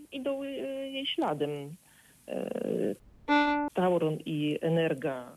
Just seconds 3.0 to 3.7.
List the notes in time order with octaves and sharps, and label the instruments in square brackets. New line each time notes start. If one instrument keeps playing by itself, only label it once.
[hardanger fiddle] D4